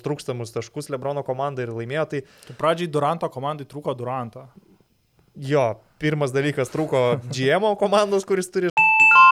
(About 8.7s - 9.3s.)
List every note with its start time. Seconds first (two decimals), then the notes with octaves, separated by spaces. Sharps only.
8.77 A5 E7
9.00 E7
9.11 C6 F6